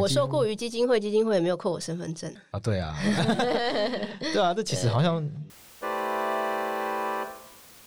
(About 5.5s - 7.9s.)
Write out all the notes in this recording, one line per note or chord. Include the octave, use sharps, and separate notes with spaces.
A3 E4 G4 B4 C5 D5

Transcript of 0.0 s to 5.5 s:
我受雇于基金会，基金会也没有扣我身份证啊。对啊，对啊，这其实好像